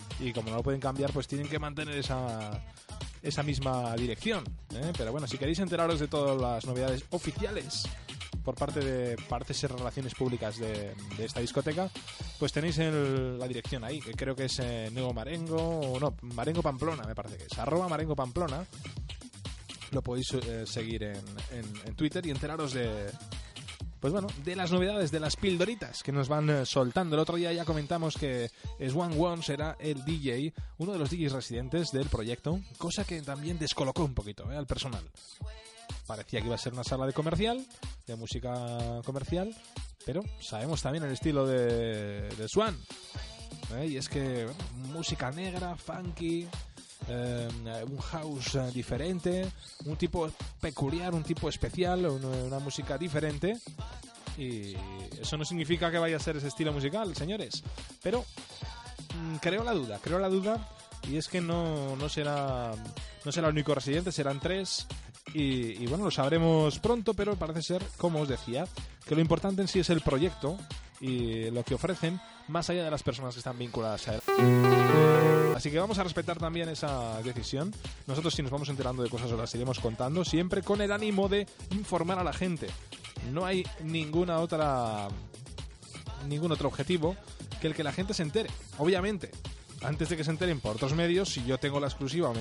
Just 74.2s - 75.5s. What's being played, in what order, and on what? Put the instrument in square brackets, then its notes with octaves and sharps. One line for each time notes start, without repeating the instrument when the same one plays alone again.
[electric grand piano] G4
[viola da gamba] B2 [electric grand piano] F#4
[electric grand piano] G4
F#4
G4
[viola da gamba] D#3 [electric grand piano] A4
[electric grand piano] B4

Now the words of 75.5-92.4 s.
Así que vamos a respetar también esa decisión. Nosotros si nos vamos enterando de cosas os las iremos contando, siempre con el ánimo de informar a la gente. No hay ninguna otra ningún otro objetivo que el que la gente se entere. Obviamente, antes de que se enteren por otros medios, si yo tengo la exclusiva o me